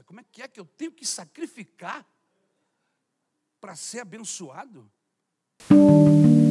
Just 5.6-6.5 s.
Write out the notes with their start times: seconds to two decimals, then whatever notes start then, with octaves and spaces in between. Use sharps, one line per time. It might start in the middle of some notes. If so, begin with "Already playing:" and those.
5.70 G3 D4
5.89 D#3
6.07 D#3
6.24 A#3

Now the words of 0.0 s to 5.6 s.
Como é que é que eu tenho que sacrificar para ser abençoado?